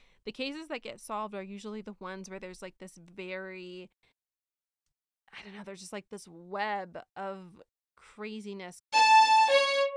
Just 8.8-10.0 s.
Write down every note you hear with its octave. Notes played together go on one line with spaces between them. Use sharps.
A5
C#5